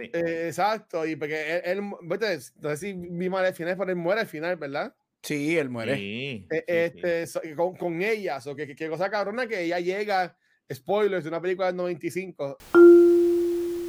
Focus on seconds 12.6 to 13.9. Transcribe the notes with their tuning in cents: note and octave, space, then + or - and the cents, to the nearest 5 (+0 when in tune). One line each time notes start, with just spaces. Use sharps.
F4 -15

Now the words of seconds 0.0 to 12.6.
Eh, exacto, y porque él, él vete, no sé si vi mal el final, pero él muere al final, ¿verdad? Sí, él muere. Sí, eh, sí, este, sí. Con, con, ellas, o que, que, cosa cabrona que ella llega, spoilers de una película del 95,